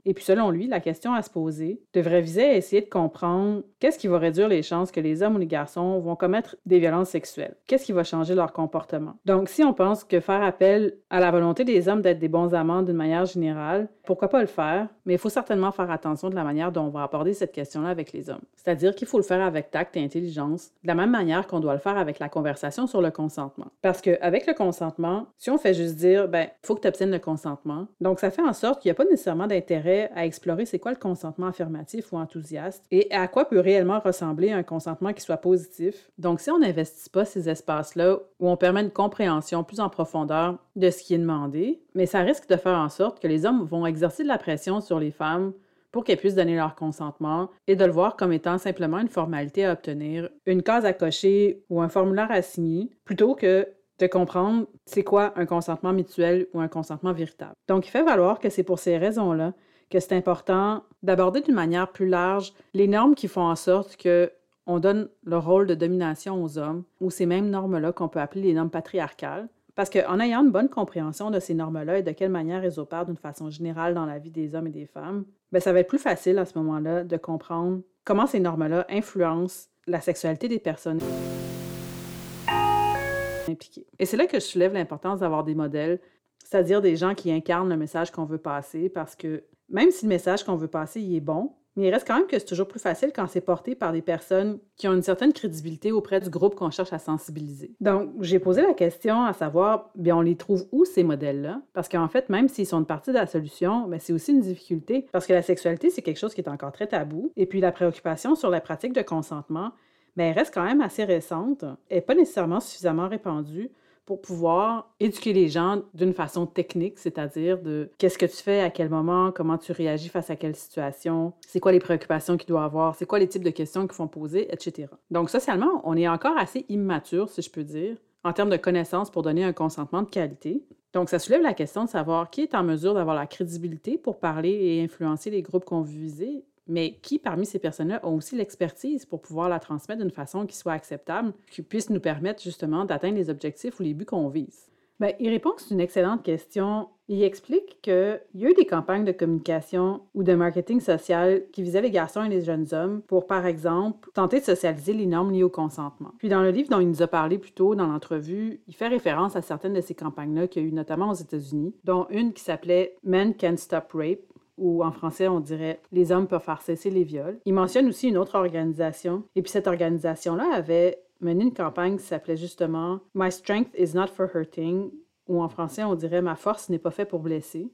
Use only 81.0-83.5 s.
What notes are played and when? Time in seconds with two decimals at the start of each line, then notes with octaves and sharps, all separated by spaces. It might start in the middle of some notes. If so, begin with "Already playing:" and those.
81.01 C3 F3 A3
82.48 A1 F4 G#4 G5 A#5
82.95 C#5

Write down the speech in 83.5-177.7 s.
impliquées. Et c'est là que je soulève l'importance d'avoir des modèles, c'est-à-dire des gens qui incarnent le message qu'on veut passer, parce que même si le message qu'on veut passer il est bon, mais il reste quand même que c'est toujours plus facile quand c'est porté par des personnes qui ont une certaine crédibilité auprès du groupe qu'on cherche à sensibiliser. Donc, j'ai posé la question à savoir, bien, on les trouve où ces modèles-là? Parce qu'en fait, même s'ils sont une partie de la solution, mais c'est aussi une difficulté parce que la sexualité, c'est quelque chose qui est encore très tabou. Et puis, la préoccupation sur la pratique de consentement, mais elle reste quand même assez récente, et pas nécessairement suffisamment répandue pour pouvoir éduquer les gens d'une façon technique, c'est-à-dire de qu'est-ce que tu fais, à quel moment, comment tu réagis face à quelle situation, c'est quoi les préoccupations qu'il doit avoir, c'est quoi les types de questions qu'ils font poser, etc. Donc, socialement, on est encore assez immature, si je peux dire, en termes de connaissances pour donner un consentement de qualité. Donc, ça soulève la question de savoir qui est en mesure d'avoir la crédibilité pour parler et influencer les groupes qu'on viser mais qui parmi ces personnes-là ont aussi l'expertise pour pouvoir la transmettre d'une façon qui soit acceptable, qui puisse nous permettre justement d'atteindre les objectifs ou les buts qu'on vise? Bien, il répond que c'est une excellente question. Il explique qu'il y a eu des campagnes de communication ou de marketing social qui visaient les garçons et les jeunes hommes pour, par exemple, tenter de socialiser les normes liées au consentement. Puis dans le livre dont il nous a parlé plus tôt dans l'entrevue, il fait référence à certaines de ces campagnes-là qu'il y a eu notamment aux États-Unis, dont une qui s'appelait Men Can't Stop Rape, ou en français on dirait Les hommes peuvent faire cesser les viols. Il mentionne aussi une autre organisation, et puis cette organisation-là avait mené une campagne qui s'appelait justement My Strength is not for hurting, ou en français, on dirait Ma force n'est pas faite pour blesser.